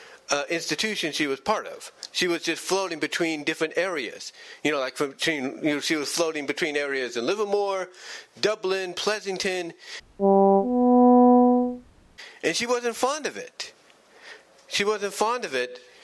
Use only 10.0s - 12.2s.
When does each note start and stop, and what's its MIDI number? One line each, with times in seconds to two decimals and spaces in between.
10.21 10.59 55
10.64 11.77 59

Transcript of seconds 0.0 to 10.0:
uh, institution she was part of. She was just floating between different areas. You know, like from between, you know, she was floating between areas in Livermore, Dublin, Pleasanton,